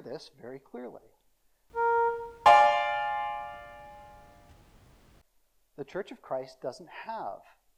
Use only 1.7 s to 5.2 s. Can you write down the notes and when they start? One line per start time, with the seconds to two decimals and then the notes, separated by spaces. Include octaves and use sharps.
1.75 A#4
2.46 D5 F5 G#5 C6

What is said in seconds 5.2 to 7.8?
The Church of Christ doesn't have